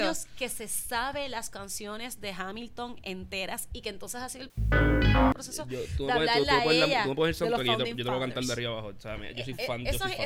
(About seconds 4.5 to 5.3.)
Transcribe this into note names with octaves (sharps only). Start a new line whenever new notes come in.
A1
G#1 D3 B3
G#1 B4 G#5
E2 A#2 C#3 C4